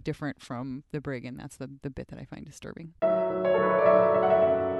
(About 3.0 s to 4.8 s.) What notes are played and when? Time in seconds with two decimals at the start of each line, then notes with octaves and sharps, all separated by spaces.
3.02 F#3 E5
3.30 F#3
3.45 C#5
3.54 A4
3.58 F#3 B4
3.70 C#5
3.79 D5
3.86 F#3 E5
4.14 F#3 E5
4.23 F#5
4.30 E5
4.42 F#2 E5